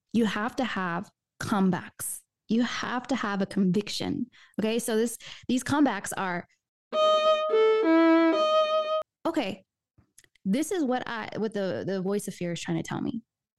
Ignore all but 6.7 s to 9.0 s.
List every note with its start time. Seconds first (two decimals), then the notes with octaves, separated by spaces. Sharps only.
6.94 D#5
7.51 A4
7.86 E4
8.35 D#5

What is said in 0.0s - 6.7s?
You have to have comebacks. You have to have a conviction. Okay. So this, these comebacks are,